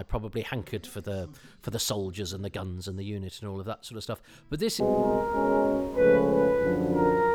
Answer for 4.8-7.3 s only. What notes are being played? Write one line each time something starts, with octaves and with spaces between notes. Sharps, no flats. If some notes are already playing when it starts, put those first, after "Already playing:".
Already playing: C2 B2 G#3 B3
A#4
B2 G#3 C#4
C#2 C#3 F3 A3 C#4 B4
B4
F#2 D3 F3
A#4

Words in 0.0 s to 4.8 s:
probably hankered for the for the soldiers and the guns and the unit and all of that sort of stuff. But this